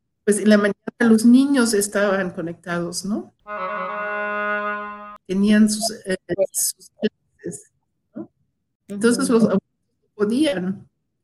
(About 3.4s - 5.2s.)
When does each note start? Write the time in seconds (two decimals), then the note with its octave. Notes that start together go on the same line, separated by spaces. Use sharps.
3.48 G#3
3.58 F#3
3.68 G#3
3.78 F#3
3.88 G#3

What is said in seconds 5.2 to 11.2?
Tenían sus, eh, clases, ¿no? Entonces los abuelos podían,